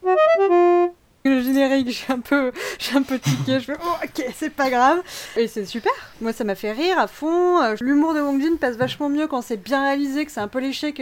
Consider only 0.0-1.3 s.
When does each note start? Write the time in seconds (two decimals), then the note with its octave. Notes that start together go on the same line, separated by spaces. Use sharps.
0.05 F#4
0.16 D#5
0.27 E5
0.38 G4
0.49 F4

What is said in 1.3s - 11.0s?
le générique, j'ai un peu, j'ai un peu tiqué. Je fais, oh, ok, c'est pas grave. Et c'est super. Moi, ça m'a fait rire à fond. Euh, L'humour de Wong Jing passe vachement mieux quand c'est bien réalisé, que c'est un peu léché, que